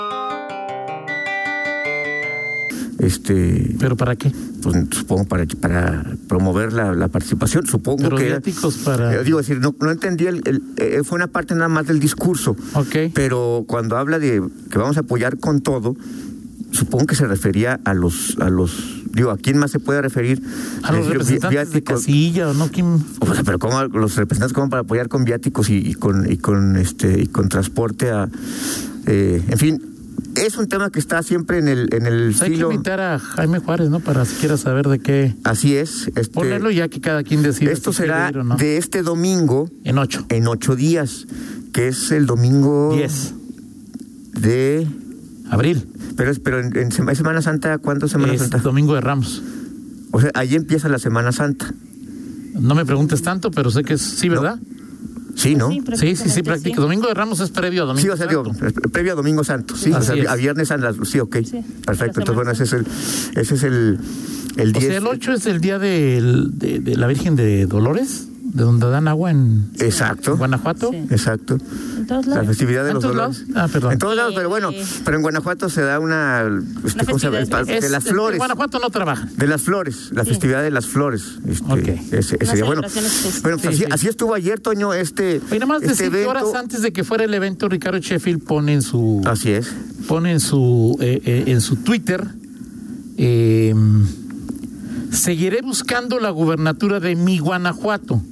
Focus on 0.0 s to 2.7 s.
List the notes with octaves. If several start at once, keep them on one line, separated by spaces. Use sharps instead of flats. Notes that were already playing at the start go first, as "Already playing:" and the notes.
Already playing: G#3 D#6
C4
D4
G3
C3
D#3
D4 B6
G4
D4
D4
D3 C7
D3 B6
B2 C7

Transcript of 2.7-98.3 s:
este ¿Pero para qué? pues, supongo para, para promover la, la participación, supongo Pero que era- viáticos para- Eh, digo decir, no, no entendí el, el- eh, fue una parte nada más del discurso. Ok. Pero cuando habla de que vamos a apoyar con todo, supongo que se refería a los a los digo, ¿a quién más se puede referir? A los representantes de casilla o no quién O sea, pero cómo los representantes cómo para apoyar con viáticos y, y con y con este y con transporte a eh, en fin, es un tema que está siempre en el en el Pues hay que invitar a Jaime Juárez, ¿no? Para siquiera saber de qué Así es, este ponerlo ya que cada quien decida. esto si será ir o no. de este domingo en ocho, en ocho días, que es el domingo diez, de abril. Pero es pero en, en Sema- Semana Santa, ¿cuándo es Semana Es Santa? domingo de Ramos. O sea, ahí empieza la Semana Santa. No me preguntes tanto, pero sé que es sí, ¿verdad? Sí, ¿no? Sí, Sí, sí. Domingo de Ramos es previo a Domingo Sí, o sea, digo, Santo. previo a Domingo Santo, sí, o sea, a Viernes Santo, sí, ok, Sí, perfecto, entonces bueno, ese es el, ese es el, el O 10. sea, el 8 es el día de, de la Virgen de Dolores, de donde dan agua en, Exacto, en Guanajuato. Sí. exacto, En todos la lados. festividad de ¿En los lados? Ah, perdón. En todos lados, pero bueno, pero en Guanajuato se da una, este, ¿cómo se llama? festividad de las en flores. Guanajuato no trabaja. De las flores, la Sí. festividad de las flores. Este, Ok. ese, día. Bueno, bueno, pues Sí, así, sí. así estuvo ayer, Toño, este, nada más este decir que horas antes de que fuera el evento, Ricardo Sheffield pone en su Así es. pone en su eh, eh, en su Twitter eh, seguiré buscando la gubernatura de mi Guanajuato.